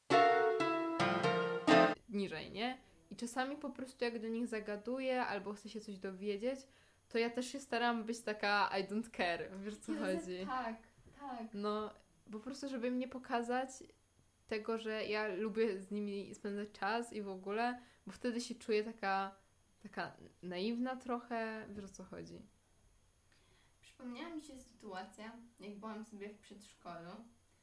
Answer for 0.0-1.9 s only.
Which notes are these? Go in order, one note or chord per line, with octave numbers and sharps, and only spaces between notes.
D4 F#4 A4 A#4 F5
E4
A2 F3 G3
F3 A#4
F3 A3 C4 D4 D#4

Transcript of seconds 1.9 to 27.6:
niżej, nie? I czasami po prostu jak do nich zagaduję albo chcę się coś dowiedzieć, to ja też się staram być taka I don't care, wiesz co Jezu, chodzi? Tak, tak. No, po prostu żeby im nie pokazać tego, że ja lubię z nimi spędzać czas i w ogóle, bo wtedy się czuję taka, taka naiwna trochę, wiesz o co chodzi. Przypomniała mi się sytuacja, jak byłam sobie w przedszkolu